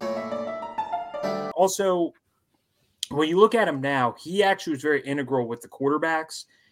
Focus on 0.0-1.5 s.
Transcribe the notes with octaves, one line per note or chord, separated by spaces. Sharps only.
A#2 A3 E4 C#5
E5
D5
E5
A#5
A5
F5
D5
D2 D3 G3 D4 E5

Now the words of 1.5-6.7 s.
also when you look at him now, he actually was very integral with the quarterbacks,